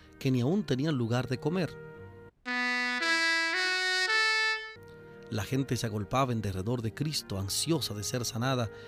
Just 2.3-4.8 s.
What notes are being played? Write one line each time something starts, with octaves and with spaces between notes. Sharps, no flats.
B3
E4
F#4
A4